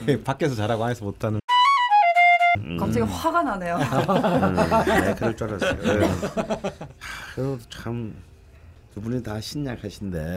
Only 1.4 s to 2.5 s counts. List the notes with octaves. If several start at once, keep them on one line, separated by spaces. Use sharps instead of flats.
B5
C#6
B5
G#5
F5
F5
F5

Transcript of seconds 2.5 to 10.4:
음. 갑자기 화가 나네요. 음, 네, 그럴 줄 알았어요. 네. 하, 그래도 참두 분이 다 신약하신데